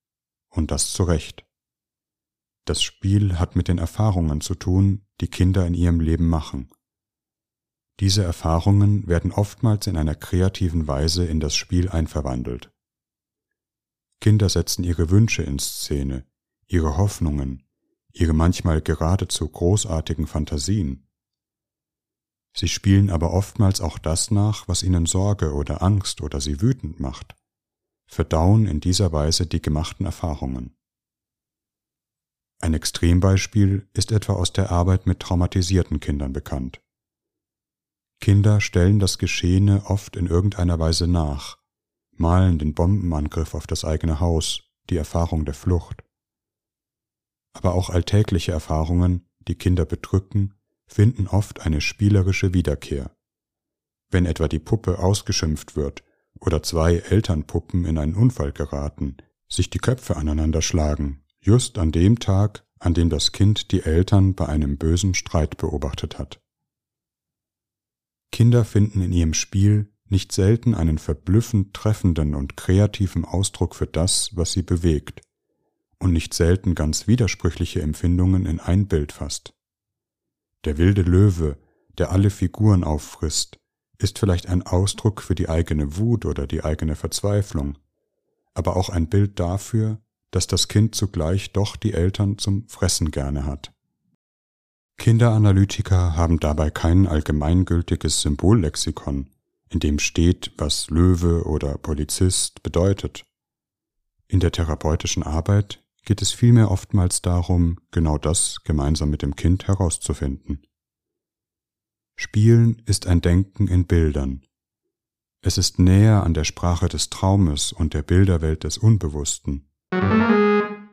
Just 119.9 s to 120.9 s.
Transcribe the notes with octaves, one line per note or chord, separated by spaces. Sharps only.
F#3
G2
A3
A#3
G#3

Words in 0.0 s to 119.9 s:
Und das zu Recht. Das Spiel hat mit den Erfahrungen zu tun, die Kinder in ihrem Leben machen. Diese Erfahrungen werden oftmals in einer kreativen Weise in das Spiel einverwandelt. Kinder setzen ihre Wünsche in Szene, ihre Hoffnungen, ihre manchmal geradezu großartigen Fantasien. Sie spielen aber oftmals auch das nach, was ihnen Sorge oder Angst oder sie wütend macht, verdauen in dieser Weise die gemachten Erfahrungen. Ein Extrembeispiel ist etwa aus der Arbeit mit traumatisierten Kindern bekannt. Kinder stellen das Geschehene oft in irgendeiner Weise nach, malen den Bombenangriff auf das eigene Haus, die Erfahrung der Flucht. Aber auch alltägliche Erfahrungen, die Kinder bedrücken, finden oft eine spielerische Wiederkehr. Wenn etwa die Puppe ausgeschimpft wird oder zwei Elternpuppen in einen Unfall geraten, sich die Köpfe aneinander schlagen just an dem Tag, an dem das Kind die Eltern bei einem bösen Streit beobachtet hat. Kinder finden in ihrem Spiel nicht selten einen verblüffend treffenden und kreativen Ausdruck für das, was sie bewegt, und nicht selten ganz widersprüchliche Empfindungen in ein Bild fasst. Der wilde Löwe, der alle Figuren auffrisst, ist vielleicht ein Ausdruck für die eigene Wut oder die eigene Verzweiflung, aber auch ein Bild dafür, dass das Kind zugleich doch die Eltern zum Fressen gerne hat. Kinderanalytiker haben dabei kein allgemeingültiges Symbollexikon, in dem steht, was Löwe oder Polizist bedeutet. In der therapeutischen Arbeit geht es vielmehr oftmals darum, genau das gemeinsam mit dem Kind herauszufinden. Spielen ist ein Denken in Bildern. Es ist näher an der Sprache des Traumes und der Bilderwelt des Unbewussten